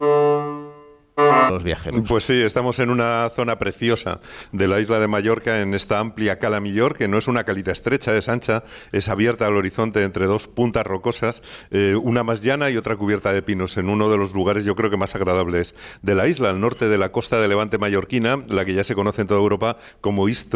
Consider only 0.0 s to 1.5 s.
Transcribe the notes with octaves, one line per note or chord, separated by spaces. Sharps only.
D3
D3
C3